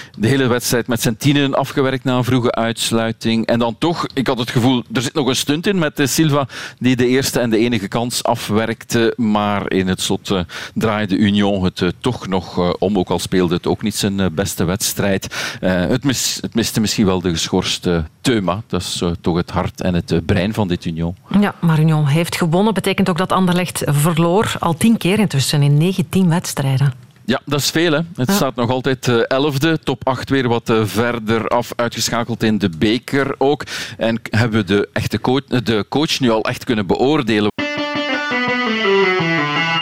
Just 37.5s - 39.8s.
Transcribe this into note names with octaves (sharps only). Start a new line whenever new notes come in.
D4
D4
D4
C4
D4
B3
B3
A3
G3
F#3
E3
D3
E3